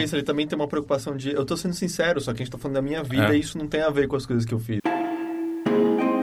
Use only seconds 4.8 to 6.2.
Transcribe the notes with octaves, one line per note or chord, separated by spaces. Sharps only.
E4 F5 A5
G#3 A#3 C4 D#4 E4 G#4
C4 D#5 G5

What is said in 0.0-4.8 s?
isso, ele também tem uma preocupação de. Eu tô sendo sincero, só que a gente tá falando da minha vida É. e isso não tem a ver com as coisas que eu fiz.